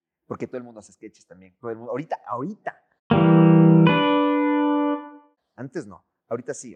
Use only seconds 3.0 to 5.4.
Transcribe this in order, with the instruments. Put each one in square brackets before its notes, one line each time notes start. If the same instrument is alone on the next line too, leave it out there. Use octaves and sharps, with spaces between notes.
[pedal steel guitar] E3 G3 A#3
D4 B4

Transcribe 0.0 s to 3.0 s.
Porque todo el mundo hace sketches también. Todo el mundo- ahorita, ahorita.